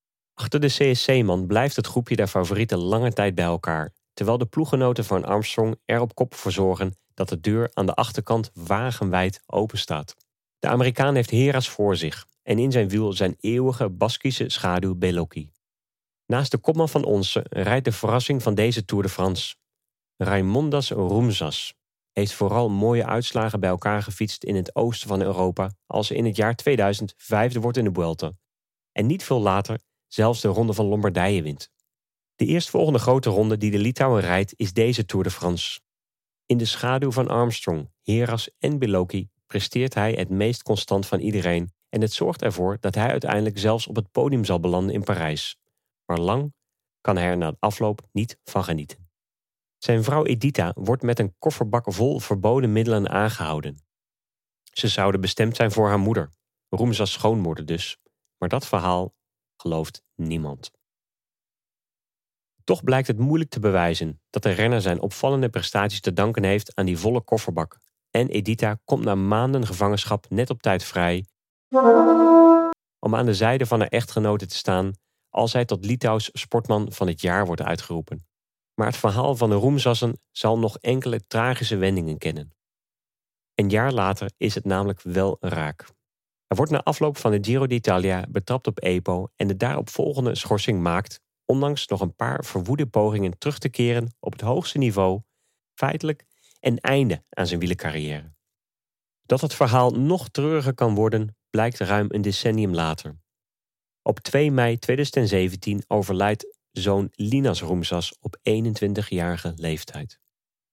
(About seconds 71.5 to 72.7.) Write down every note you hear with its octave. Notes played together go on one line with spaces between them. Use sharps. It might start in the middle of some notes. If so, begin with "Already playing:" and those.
C4
A#3
E4
E4
E4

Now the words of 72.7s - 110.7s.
om aan de zijde van haar echtgenote te staan als hij tot Litouws sportman van het jaar wordt uitgeroepen. Maar het verhaal van de Roemsassen zal nog enkele tragische wendingen kennen. Een jaar later is het namelijk wel raak. Er wordt na afloop van de Giro d'Italia betrapt op EPO en de daaropvolgende schorsing maakt, ondanks nog een paar verwoede pogingen terug te keren op het hoogste niveau, feitelijk een einde aan zijn wielercarrière. Dat het verhaal nog treuriger kan worden, blijkt ruim een decennium later. Op 2 mei 2017 overlijdt zoon Linas Roemsas op 21-jarige leeftijd.